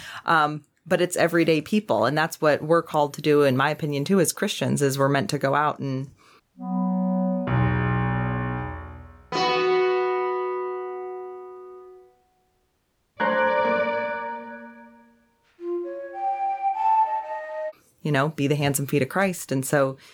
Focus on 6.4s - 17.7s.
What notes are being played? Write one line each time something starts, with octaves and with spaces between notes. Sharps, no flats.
F#3 B3
B1 E2
B3 F#4
A3 C5 D5 A#5 F#6 G#6
A#3
F4
C#5
G5
A5
D#5
D#5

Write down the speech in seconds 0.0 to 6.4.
um, but it's everyday people and that's what we're called to do in my opinion too as christians is we're meant to go out and